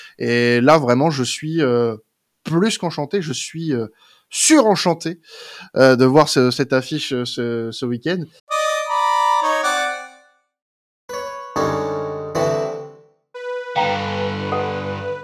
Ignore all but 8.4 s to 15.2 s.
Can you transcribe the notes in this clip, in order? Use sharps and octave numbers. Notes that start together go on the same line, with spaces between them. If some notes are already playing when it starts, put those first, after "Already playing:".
D5 D#5 D#6
D5 A#5 B5
D#4 C#5
C4 D5 F#5
B4 C#5
F#2 D3 G3 G#3 C#4 D#4
C2 D3 E3 C4 F#4 E5
B4
G2 D3 F5 G5 A#5
A4 F#5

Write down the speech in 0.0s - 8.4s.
Et là, vraiment, je suis euh, plus qu'enchanté. Je suis euh, surenchanté euh, de voir cette affiche euh, ce, week-end